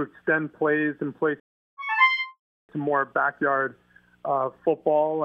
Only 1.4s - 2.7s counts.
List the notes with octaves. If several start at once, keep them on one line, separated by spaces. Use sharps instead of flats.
C#6
A5
C6